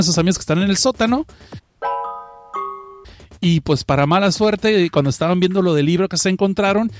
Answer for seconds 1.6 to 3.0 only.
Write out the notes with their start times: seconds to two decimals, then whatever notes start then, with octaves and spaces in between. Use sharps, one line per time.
1.82 A#4 C#5 F5 G#5 B5
2.04 D#6
2.54 G4 C#6 D#6